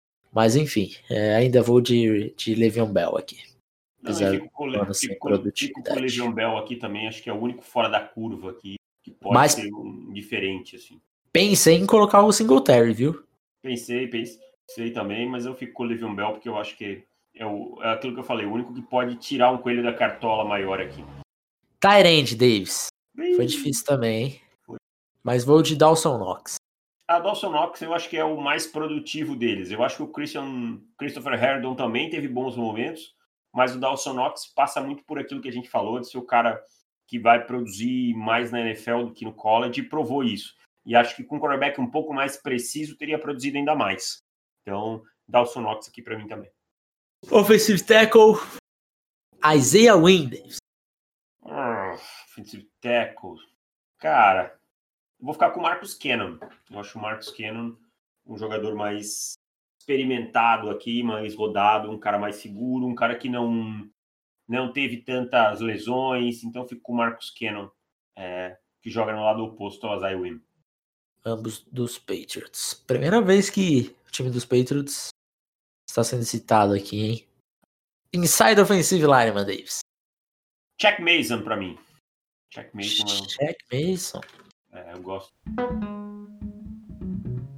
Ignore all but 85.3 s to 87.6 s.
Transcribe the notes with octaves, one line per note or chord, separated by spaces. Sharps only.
A3
B3
A3
G#3
G#3
A3
G#3
F#3
A2
B2
C#3